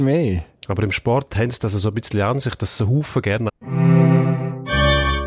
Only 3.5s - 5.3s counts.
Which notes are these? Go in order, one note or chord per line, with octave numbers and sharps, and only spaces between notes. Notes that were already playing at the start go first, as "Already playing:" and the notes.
C3 E3
C#2 D5 C#6 G6 A6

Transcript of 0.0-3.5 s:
mehr. Aber im Sport haben sie das so ein bisschen an sich, dass sie Haufen gerne